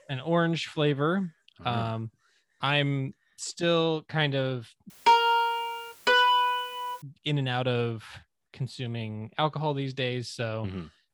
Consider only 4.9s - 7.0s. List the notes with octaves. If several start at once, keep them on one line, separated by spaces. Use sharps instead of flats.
A#4
B4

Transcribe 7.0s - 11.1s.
in and out of consuming alcohol these days, so Mhm.